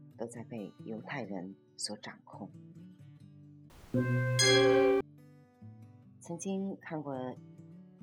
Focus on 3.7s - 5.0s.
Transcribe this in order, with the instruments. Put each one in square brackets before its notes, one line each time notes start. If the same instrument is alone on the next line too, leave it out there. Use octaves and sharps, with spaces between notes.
[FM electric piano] B2 [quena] C5
[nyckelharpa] C#4 G4 [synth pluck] G#6 C7